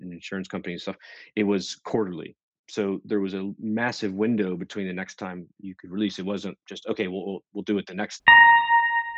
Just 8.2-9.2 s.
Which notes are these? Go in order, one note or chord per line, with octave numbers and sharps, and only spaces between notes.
A#5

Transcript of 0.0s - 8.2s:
and insurance companies and stuff. It was quarterly, so there was a massive window between the next time you could release. It wasn't just okay, we'll we'll, we'll do it the next